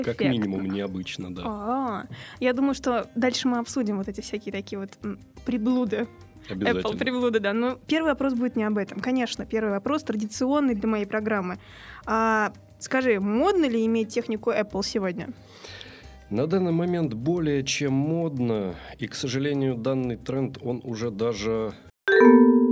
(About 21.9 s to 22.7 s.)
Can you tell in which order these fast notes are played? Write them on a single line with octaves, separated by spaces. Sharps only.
G4 A4 A#4 B3 A#3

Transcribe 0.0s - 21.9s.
как минимум необычно, да. А-а-а. Я думаю, что дальше мы обсудим обсудим вот эти всякие такие вот приблуды. Apple приблуды, да. Но первый вопрос будет не об этом. Конечно, первый вопрос традиционный для моей программы. А, скажи, модно ли иметь технику Apple сегодня? На данный момент более чем модно, и, к сожалению, данный тренд, он уже даже